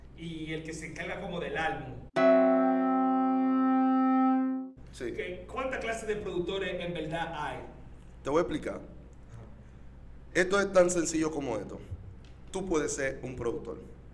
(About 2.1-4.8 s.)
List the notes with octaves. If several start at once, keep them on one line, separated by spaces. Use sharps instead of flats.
F#3 C4 E5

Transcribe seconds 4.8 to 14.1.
Sí. ¿Cuántas clases de productores en verdad hay? Te voy a explicar. Esto es tan sencillo como esto. Tú puedes ser un productor.